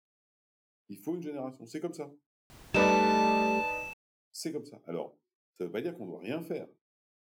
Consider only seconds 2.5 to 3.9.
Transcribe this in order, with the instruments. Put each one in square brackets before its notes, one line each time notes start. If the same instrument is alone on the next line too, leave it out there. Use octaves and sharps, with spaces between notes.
[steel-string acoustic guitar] G3 A3 [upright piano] D#4 B4 D5 [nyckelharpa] A5 [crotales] E7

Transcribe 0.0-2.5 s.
Il faut une génération. C'est comme ça.